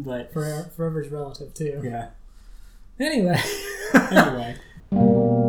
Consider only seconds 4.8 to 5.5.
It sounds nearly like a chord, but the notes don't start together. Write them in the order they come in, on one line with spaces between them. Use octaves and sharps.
G3 A#3 B2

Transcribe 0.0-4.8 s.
But Forever, forever's relative too. yeah. Anyway. Anyway,